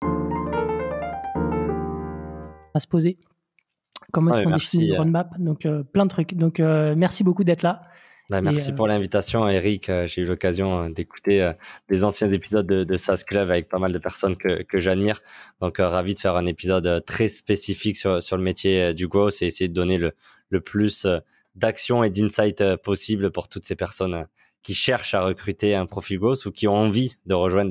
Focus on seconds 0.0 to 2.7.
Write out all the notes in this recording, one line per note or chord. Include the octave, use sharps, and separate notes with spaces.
D#2 D3 F3 C6
A#5
C6
D5
A#4
A4
A4
C5
D5
F5
G5
G5
D#2 D3 F3 A#4
A4
G4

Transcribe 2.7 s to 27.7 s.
à se poser? Comment est-ce qu'on définit une euh. roadmap? Donc euh, plein de trucs. Donc euh, merci beaucoup d'être là. Bah, merci pour l'invitation, Eric. J'ai eu l'occasion d'écouter des anciens épisodes de, de SaaS Club avec pas mal de personnes que, que j'admire. Donc, ravi de faire un épisode très spécifique sur, sur le métier du growth et essayer de donner le, le plus euh, d'action et d'insight euh, possible pour toutes ces personnes euh, qui cherchent à recruter un profil growth ou qui ont envie de rejoindre